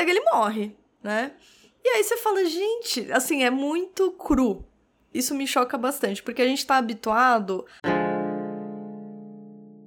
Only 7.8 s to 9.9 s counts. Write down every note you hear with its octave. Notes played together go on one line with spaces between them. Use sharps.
D3 F3 G#3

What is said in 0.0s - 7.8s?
que ele morre, né? E aí você fala, gente, assim, é muito cru. Isso me choca bastante, porque a gente tá habituado